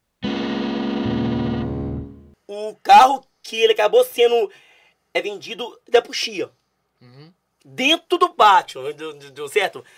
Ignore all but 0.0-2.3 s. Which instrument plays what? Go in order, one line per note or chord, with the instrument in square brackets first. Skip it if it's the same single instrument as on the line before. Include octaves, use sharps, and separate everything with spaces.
[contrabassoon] C#2 [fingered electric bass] G#3 [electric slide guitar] A#3 B3
[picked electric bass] D#1 A#2 C#3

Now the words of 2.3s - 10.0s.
o carro que ele acabou sendo é vendido da puxia. Uhum. Dentro do pátio, do certo?